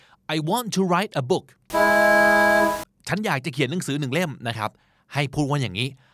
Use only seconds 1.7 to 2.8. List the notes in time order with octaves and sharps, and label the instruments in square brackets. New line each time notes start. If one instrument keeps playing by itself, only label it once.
[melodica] G#3 E4